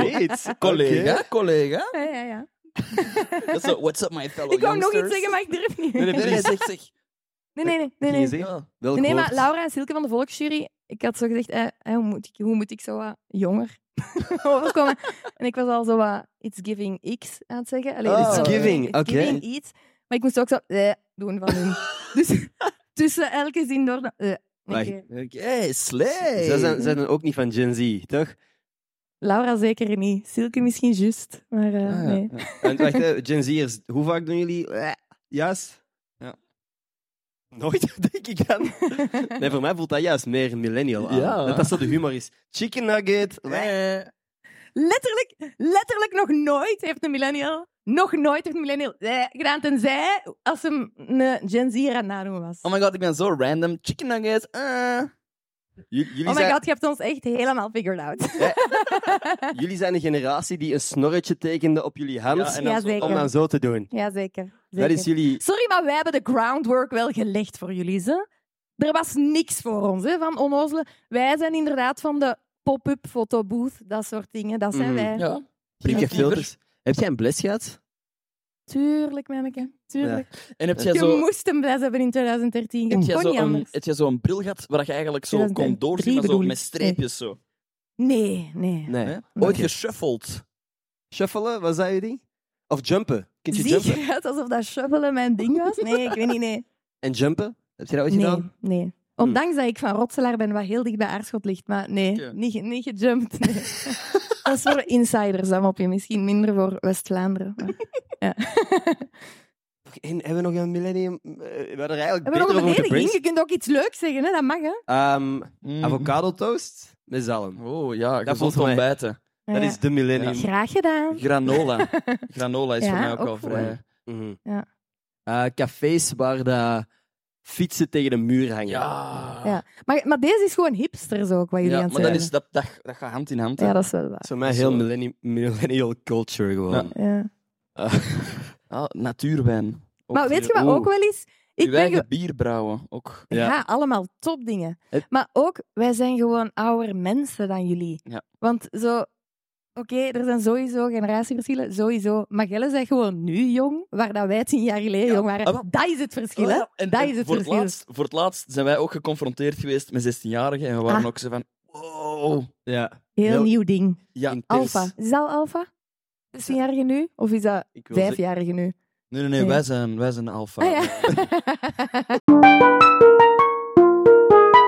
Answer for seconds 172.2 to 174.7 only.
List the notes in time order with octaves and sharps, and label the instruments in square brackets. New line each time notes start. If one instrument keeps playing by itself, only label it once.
[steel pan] D4
G5
B4
E6
A#4
A#5
C#6
F4
A#4
G#4
B5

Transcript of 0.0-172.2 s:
Weet. Collega, collega. ja, ja, ja. Dat is zo, what's up, my fellow Ik wou nog iets youngsters? zeggen, maar ik durf niet. Nee, nee, Nee, nee, zeg, zeg. Nee, nee, nee. nee, nee. Welk Nee, maar? Laura en Silke van de Volksjury, ik had zo gezegd, eh, eh, hoe, moet ik, hoe moet ik zo wat jonger overkomen? En ik was al zo wat It's Giving X aan het zeggen. Allee, Oh. dus It's zo, giving, It's oké. Giving iets. Maar ik moest ook zo eh, doen van hun. dus tussen elke zin door... de- eh, Wacht. oké. Oké, slay. Zij zijn, zij zijn ook niet van Gen Z, toch? Laura zeker niet. Silke misschien juist, maar eh, Ah, ja, nee. En wacht, Gen Z'ers, hoe vaak doen jullie... eh, Juist? Ja. Nooit, denk ik dan. Nee, voor mij voelt dat juist meer millennial aan. Ja. Dat dat zo de humor is. Chicken nugget. eh. Letterlijk, letterlijk nog nooit heeft een millennial... Nog nooit heeft een millennial eh, gedaan, tenzij als hem een Gen Z aan het nadoen was. Oh my god, ik ben zo random. Chicken nuggets. eh. J- jullie, Oh my zijn, god, je hebt ons echt helemaal figured out. jullie zijn de generatie die een snorretje tekende op jullie hand Ja, dan om dan zo te doen. Ja, zeker. Dat is jullie... Sorry, maar wij hebben de groundwork wel gelegd voor jullie. Ze. Er was niks voor ons hè, van onnozelen. Wij zijn inderdaad van de pop-up fotobooth, dat soort dingen. Dat zijn Mhm. wij. Ja. Heb jij een bles gehad? Tuurlijk, manneke. Tuurlijk. En heb jij Je zo... moest een bles hebben in 2013. Je Heb jij kon zo niet een, anders. heb jij zo een bril gehad waar je eigenlijk zo 2003 kon doorzien, maar zo met streepjes zo? Nee, nee. Nee. Nee. Ooit geshuffeld. Shuffelen, wat zei je die? Of jumpen? Kun je Zie jumpen? je het alsof dat shuffelen mijn ding was? Nee, ik weet niet, nee. En jumpen? Heb je dat ooit gedaan? Nee, nee. Ondanks dat ik van Rotselaar ben, wat heel dicht bij Aarschot ligt. Maar nee, niet, niet gejumpt. Nee. dat is voor insiders, dan op je. Misschien minder voor West-Vlaanderen. Ja. En hebben we nog een millennium? eh, We hadden er eigenlijk Hebben we nog beter een over moeten verdediging? Je kunt ook iets leuks zeggen, hè? dat mag. Hè? Ehm, Mm. avocado toast met zalm. Oh ja, Dat gezond ontbijten. Dat Ja. is de millennium. Graag gedaan. Granola. Granola is Ja, voor mij ook, ook al vrij... Mhm. Ja. Eh, cafés waar de fietsen tegen de muur hangen. Ja. Ja. Maar, maar deze is gewoon hipsters ook, wat jullie Ja, aan het maar dat, zeggen. is, dat, dat, dat gaat hand in hand. hè. Ja, dat is wel waar. Dat is voor mij heel millennial culture gewoon. Ja. Ah, natuurwijn. Ook Maar weet je wat ook wel is? Ik Uw ben eigen bier brouwen. Ook. Ja. Ja, allemaal topdingen. Het- Maar ook, wij zijn gewoon ouder mensen dan jullie. Ja. Want zo... Oké, er zijn sowieso generatieverschillen, sowieso. Maar jij bent gewoon nu jong, waar dat wij tien jaar geleden Ja. jong waren. Ah, dat is het verschil, hè? Ja, en, dat en is het voor, het verschil. laatst, voor het laatst zijn wij ook geconfronteerd geweest met 16-jarigen. En we waren Ah. ook zo van... Wow. Ja. Heel Heel- nieuw ding. Ja. Alpha. Is dat al alpha? De tienjarige nu? Of is dat vijfjarige nu? Nee, nee, nee, Nee. wij zijn, wij zijn alfa. Ah ja.